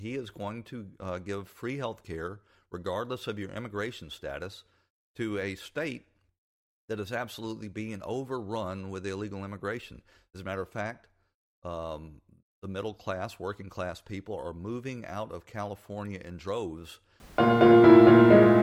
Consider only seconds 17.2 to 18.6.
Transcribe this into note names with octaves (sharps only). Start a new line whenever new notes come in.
A#2 F4
A#2 F4
A#2 E4
A#2 F4
G#3